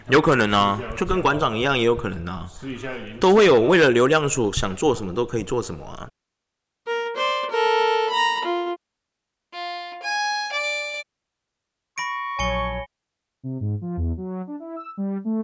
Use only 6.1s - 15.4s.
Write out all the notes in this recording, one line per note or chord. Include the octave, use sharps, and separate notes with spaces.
A#4
C5 D5
A4 A#4
A#5 B5
F4
F4
G#5
D5
B5 C#6 A#6 D7
A#1 F#3 C#5 G#5 A5 C#7 G7
C3
G#2
F3
E2
F#3
D4
E4
E6
G3
A3